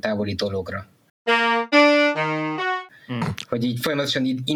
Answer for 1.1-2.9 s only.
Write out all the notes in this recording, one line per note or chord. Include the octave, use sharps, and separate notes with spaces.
A#3
D4
D#3
F#4